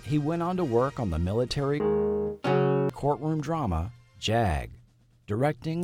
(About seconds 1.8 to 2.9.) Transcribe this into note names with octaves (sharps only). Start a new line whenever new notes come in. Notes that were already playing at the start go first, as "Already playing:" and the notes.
Already playing: D#2 D#3 G#3
C#3 F#3 C#4